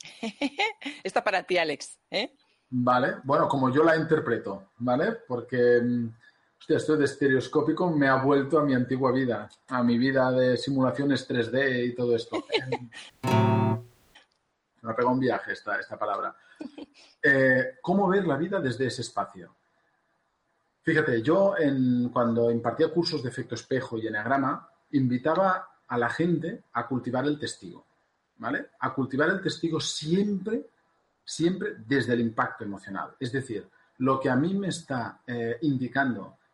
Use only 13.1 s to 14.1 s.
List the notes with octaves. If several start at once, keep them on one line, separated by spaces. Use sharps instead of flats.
A2 C3 F#3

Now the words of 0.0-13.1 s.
Está para ti, Alex. ¿eh? Vale, bueno, como yo la interpreto, ¿vale? Porque, mm, hostia, esto de estereoscópico me ha vuelto a mi antigua vida, a mi vida de simulaciones 3D y todo esto.